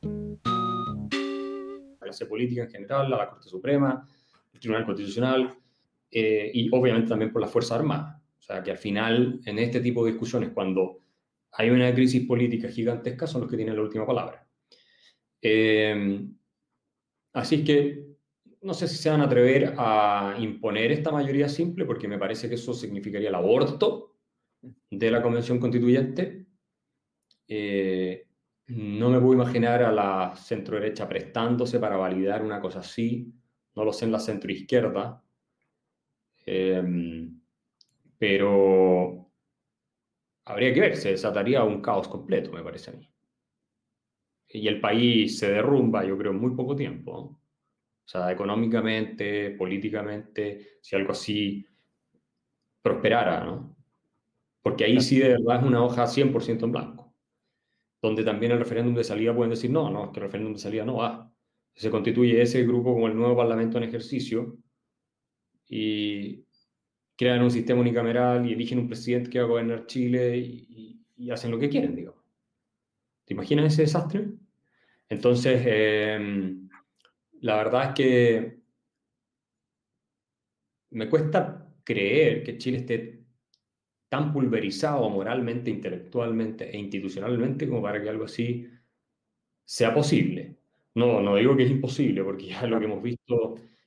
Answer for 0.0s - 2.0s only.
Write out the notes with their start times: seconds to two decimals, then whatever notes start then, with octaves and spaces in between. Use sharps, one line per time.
0.03 D#2 G#3
0.45 A#2 F#3 D#6
0.86 C#2 G#2
1.12 C#4 G4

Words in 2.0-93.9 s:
clase política en general, a la Corte Suprema, el Tribunal Constitucional eh, y obviamente también por las Fuerzas Armadas. O sea, que al final, en este tipo de discusiones, cuando hay una crisis política gigantesca, son los que tienen la última palabra. Eh, así que no sé si se van a atrever a imponer esta mayoría simple, porque me parece que eso significaría el aborto de la Convención Constituyente eh, no me puedo imaginar a la centro-derecha prestándose para validar una cosa así. No lo sé en la centro-izquierda. Em, pero habría que ver, se desataría un caos completo, me parece a mí. Y el país se derrumba, yo creo, en muy poco tiempo. O sea, económicamente, políticamente, si algo así prosperara, ¿no? Porque ahí sí de verdad es una hoja 100% en blanco donde también el referéndum de salida pueden decir, no, no, es que el referéndum de salida no va. Se constituye ese grupo como el nuevo Parlamento en ejercicio y crean un sistema unicameral y eligen un presidente que va a gobernar Chile y, hacen lo que quieren, digo. ¿Te imaginas ese desastre? Entonces, em, la verdad es que me cuesta creer que Chile esté tan pulverizado moralmente, intelectualmente e institucionalmente como para que algo así sea posible. No, no digo que es imposible, porque ya lo que hemos visto,